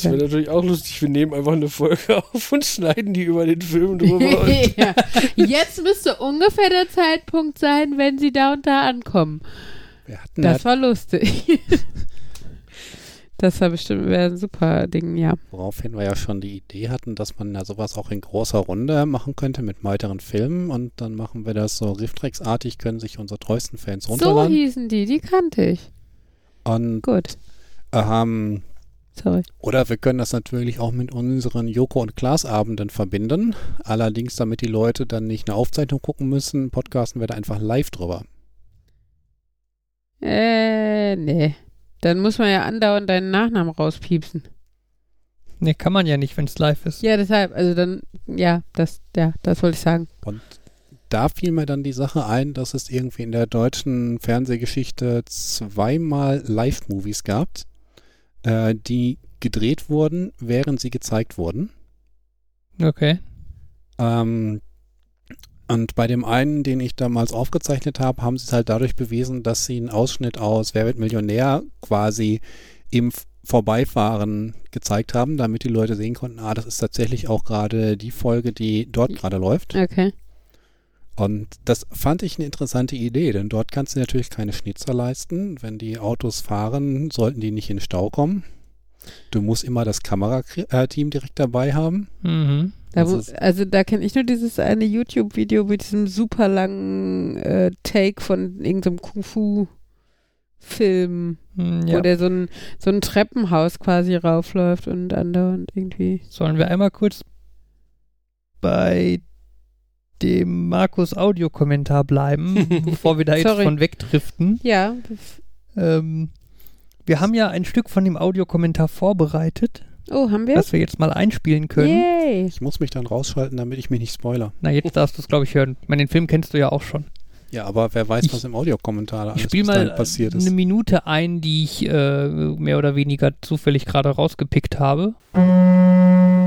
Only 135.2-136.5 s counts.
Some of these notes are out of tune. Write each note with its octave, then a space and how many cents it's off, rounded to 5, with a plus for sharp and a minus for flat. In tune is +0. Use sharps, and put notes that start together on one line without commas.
F#3 -25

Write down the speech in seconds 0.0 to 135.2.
wäre können. natürlich auch lustig. Wir nehmen einfach eine Folge auf und schneiden die über den Film drüber. und ja. Jetzt müsste ungefähr der Zeitpunkt sein, wenn sie da und da ankommen. Wir hatten Das halt, war lustig. Das war bestimmt wäre ein super Ding, ja. woraufhin wir ja schon die Idee hatten, dass man ja sowas auch in großer Runde machen könnte mit weiteren Filmen und dann machen wir das so Riftrex-artig, können sich unsere treuesten Fans So runterladen. hießen die, die kannte ich. und Gut, ähm, sorry. Oder wir können das natürlich auch mit unseren Joko- und Klaas-Abenden verbinden. Allerdings, damit die Leute dann nicht eine Aufzeichnung gucken müssen, podcasten wir da einfach live drüber. Äh, nee. Dann muss man ja andauernd deinen Nachnamen rauspiepsen. Nee, kann man ja nicht, wenn es live ist. Ja, deshalb, also dann, ja, das, ja, das wollte ich sagen. Und da fiel mir dann die Sache ein, dass es irgendwie in der deutschen Fernsehgeschichte zweimal Live-Movies gab, äh, die gedreht wurden, während sie gezeigt wurden. Okay. Ähm, und bei dem einen, den ich damals aufgezeichnet habe, haben sie es halt dadurch bewiesen, dass sie einen Ausschnitt aus Wer wird Millionär quasi im Vorbeifahren gezeigt haben, damit die Leute sehen konnten, ah, das ist tatsächlich auch gerade die Folge, die dort gerade läuft. Okay. Und das fand ich eine interessante Idee, denn dort kannst du natürlich keine Schnitzer leisten. Wenn die Autos fahren, sollten die nicht in den Stau kommen. Du musst immer das Kamerateam direkt dabei haben. Mhm. Da, wo, also da kenne ich nur dieses eine YouTube-Video mit diesem super langen äh, Take von irgendeinem Kung-Fu-Film, Hm, wo Ja. der so ein, so ein Treppenhaus quasi raufläuft und andauernd irgendwie. Sollen wir einmal kurz bei dem Markus Audiokommentar bleiben, bevor wir da jetzt von wegdriften? Ja, Ähm, wir haben ja ein Stück von dem Audiokommentar vorbereitet Oh, haben wir? das wir jetzt mal einspielen können. Yay. Ich muss mich dann rausschalten, damit ich mich nicht spoiler. Na, jetzt darfst du es, glaube ich, hören. Ich meine, den Film kennst du ja auch schon. Ja, aber wer weiß, Ich- was im Audiokommentar alles dahin mal passiert eine ist. Minute ein, die ich äh, mehr oder weniger zufällig gerade rausgepickt habe.